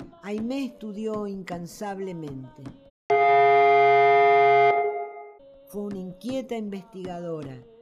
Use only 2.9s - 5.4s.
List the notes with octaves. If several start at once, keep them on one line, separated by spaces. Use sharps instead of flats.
G#4 F5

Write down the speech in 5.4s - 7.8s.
Fue una inquieta investigadora,